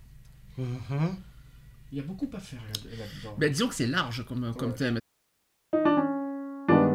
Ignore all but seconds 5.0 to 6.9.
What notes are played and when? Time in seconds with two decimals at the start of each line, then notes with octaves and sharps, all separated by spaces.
5.73 D#4
5.85 D4
5.97 C#4
6.68 G2 D#3 G#3 B3 D4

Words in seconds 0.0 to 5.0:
Mhm. Il y a beaucoup à faire là- là-dedans. Ben, disons que c'est large comme, comme thème.